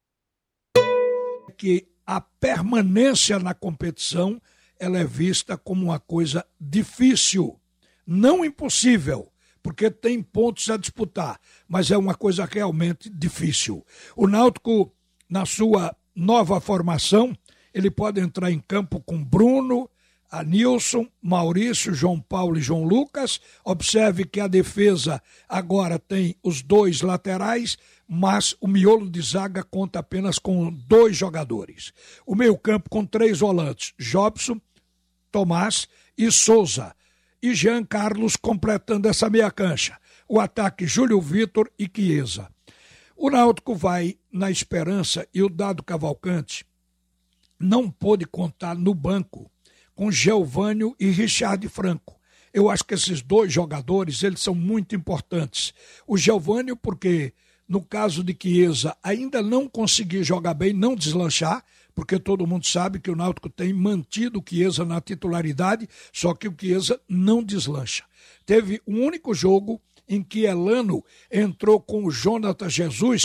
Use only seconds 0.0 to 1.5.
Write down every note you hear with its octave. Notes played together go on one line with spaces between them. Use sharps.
B4